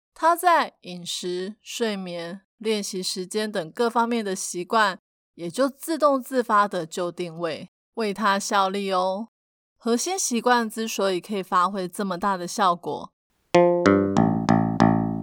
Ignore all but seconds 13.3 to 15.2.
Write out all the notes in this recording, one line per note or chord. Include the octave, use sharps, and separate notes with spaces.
F3
G2
A1
A1
A1